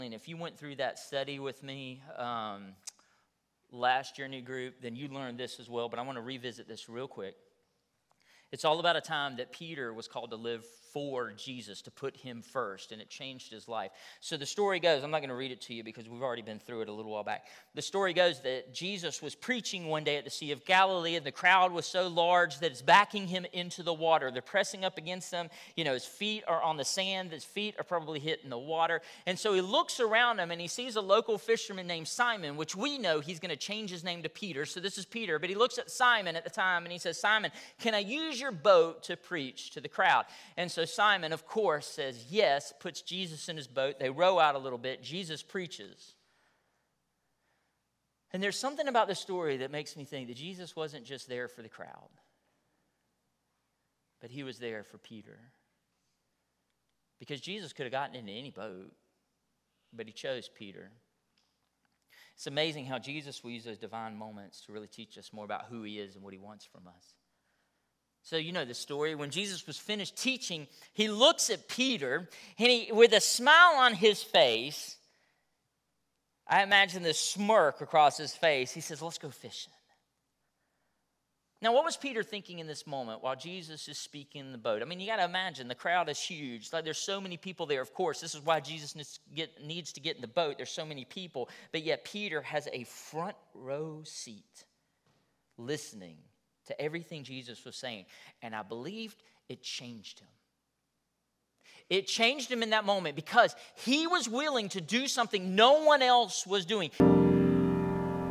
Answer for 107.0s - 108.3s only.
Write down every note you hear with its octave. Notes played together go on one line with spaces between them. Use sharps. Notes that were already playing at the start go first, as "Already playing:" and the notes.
Already playing: F2 C3 G3 A#3 D4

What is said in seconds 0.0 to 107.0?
And if you went through that study with me um, last year, new group, then you learned this as well. But I want to revisit this real quick. It's all about a time that Peter was called to live for Jesus, to put him first, and it changed his life. So the story goes, I'm not going to read it to you because we've already been through it a little while back. The story goes that Jesus was preaching one day at the Sea of Galilee, and the crowd was so large that it's backing him into the water. They're pressing up against him. You know, his feet are on the sand, his feet are probably hitting the water. And so he looks around him and he sees a local fisherman named Simon, which we know he's going to change his name to Peter. So this is Peter, but he looks at Simon at the time and he says, Simon, can I use your boat to preach to the crowd? And so so Simon, of course, says yes, puts Jesus in his boat. They row out a little bit. Jesus preaches. And there's something about the story that makes me think that Jesus wasn't just there for the crowd, but he was there for Peter. Because Jesus could have gotten into any boat, but he chose Peter. It's amazing how Jesus will use those divine moments to really teach us more about who he is and what he wants from us. So, you know the story. When Jesus was finished teaching, he looks at Peter and he, with a smile on his face, I imagine this smirk across his face, he says, Let's go fishing. Now, what was Peter thinking in this moment while Jesus is speaking in the boat? I mean, you got to imagine the crowd is huge. Like, there's so many people there. Of course, this is why Jesus needs get, needs to get in the boat. There's so many people. But yet, Peter has a front row seat listening to everything Jesus was saying. And I believed it changed him. It changed him in that moment because he was willing to do something no one else was doing.